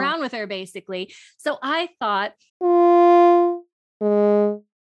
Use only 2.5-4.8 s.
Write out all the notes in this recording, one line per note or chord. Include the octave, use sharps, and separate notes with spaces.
F4
G#3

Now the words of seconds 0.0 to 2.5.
around with her, basically. So I thought